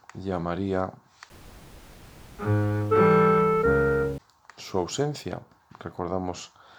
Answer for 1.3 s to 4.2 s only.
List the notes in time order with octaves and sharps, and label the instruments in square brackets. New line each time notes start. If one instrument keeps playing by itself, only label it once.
[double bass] G#2
[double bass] E3 G3 [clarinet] A4
[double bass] C#2 [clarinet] A#4